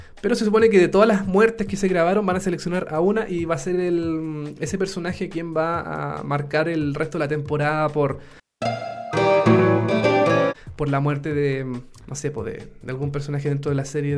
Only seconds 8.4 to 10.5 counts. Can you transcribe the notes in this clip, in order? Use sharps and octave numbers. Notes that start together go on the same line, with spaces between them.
E5 F5
D#3 E3 G3
A2 E3 F#3
G3 A3
C4 D4 G4
E3 C#4